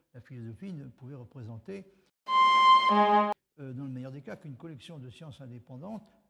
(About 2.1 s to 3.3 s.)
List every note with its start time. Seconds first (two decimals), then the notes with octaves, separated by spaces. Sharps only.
2.31 C6
2.93 G#3